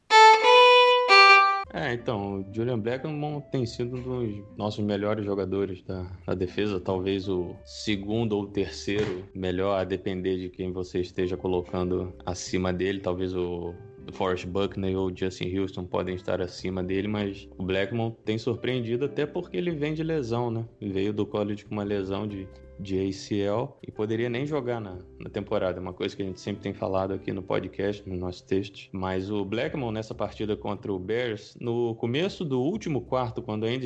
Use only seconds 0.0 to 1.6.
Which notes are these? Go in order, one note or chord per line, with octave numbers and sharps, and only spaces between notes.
A4
B4
G4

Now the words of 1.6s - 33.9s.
É, então, o Julian Blackmon tem sido um dos nossos melhores jogadores da, da defesa, talvez o segundo ou terceiro melhor, a depender de quem você esteja colocando acima dele, talvez o Forrest Buckner ou Justin Houston podem estar acima dele, mas o Blackmon tem surpreendido até porque ele vem de lesão, né? Veio do college com uma lesão de de ACL e poderia nem jogar na, na temporada. É uma coisa que a gente sempre tem falado aqui no podcast, no nosso texto. Mas o Blackmon nessa partida contra o Bears, no começo do último quarto, quando ainda